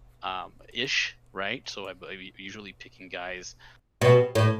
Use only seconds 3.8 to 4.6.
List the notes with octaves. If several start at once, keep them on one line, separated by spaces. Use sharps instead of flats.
B2
A2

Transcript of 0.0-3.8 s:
um, ish, right? So I, I'm usually picking guys